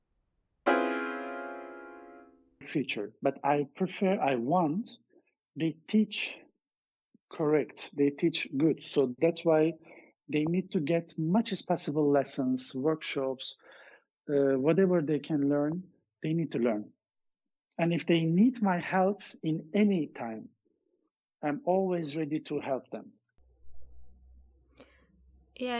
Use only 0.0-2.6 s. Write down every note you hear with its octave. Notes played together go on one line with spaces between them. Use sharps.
C4 C#4 E4 F4 G#4 B4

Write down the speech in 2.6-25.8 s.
future. But I prefer, I want they teach Correct. They teach good. So that's why they need to get much as possible lessons, workshops, uh, whatever they can learn, they need to learn. And if they need my help in any time, I'm always ready to help them. Yeah,